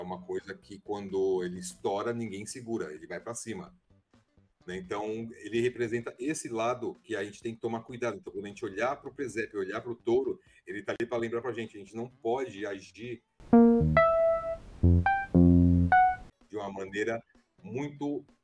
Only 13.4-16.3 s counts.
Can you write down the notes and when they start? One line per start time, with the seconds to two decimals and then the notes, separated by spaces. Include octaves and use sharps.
13.53 A#3
13.80 D#2
13.97 E5
14.83 F2
15.06 G5
15.35 F2
15.92 F#5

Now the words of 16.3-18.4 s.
de uma maneira muito